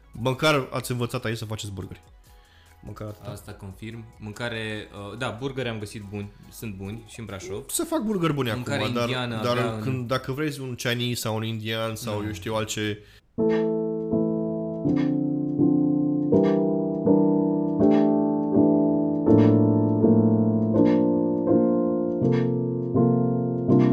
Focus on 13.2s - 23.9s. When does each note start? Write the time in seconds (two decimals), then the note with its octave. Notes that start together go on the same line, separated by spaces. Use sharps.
13.38 E3 A3 E4 A4
14.11 E3 A3 E4 A4
14.85 D3 F3 C4
15.59 D3 F3 C4
16.32 E3 G3 D4 G4 A#4
17.05 E3 G3 D4 G4 A#4
17.79 E3 A3 D4 G4
18.52 E3 A3 D4 G4
19.26 A2 F3 A#3 D4 A4
20.00 A2 F3 A#3 D4 A4
20.74 F3 A#3 D4 F4 C5
21.47 F3 A#3 D4 F4 C5
22.21 C3 F3 A#3 F4 A4
22.94 C3 F3 A#3 F4 A4
23.68 C3 G3 A#3 D4 F4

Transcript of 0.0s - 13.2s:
Măcar ați învățat aici să faceți burgeri. Măcar atât. Asta confirm. Mâncare, uh, da, burgeri am găsit buni, sunt buni și în Brașov. Se fac burgeri bune Mâncare acum, dar, indiană dar avea în- când, dacă vrei un Chinese sau un indian sau eu știu altce,